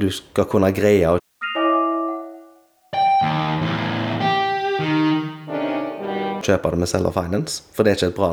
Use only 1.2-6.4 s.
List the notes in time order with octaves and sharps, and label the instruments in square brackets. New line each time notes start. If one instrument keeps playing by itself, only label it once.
[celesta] D#6 F6 A#6 C7 D#7 F7
E4 C#5 D#5 E5 G#5 D6
F#5
[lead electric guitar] G5
D#2
E2 A2
G4
D#3
[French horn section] C3 D#3 A3 C#4 D4
G2 B2 D#3 G3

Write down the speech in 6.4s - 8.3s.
kjøpe det med selger Finance, for det er ikke et bra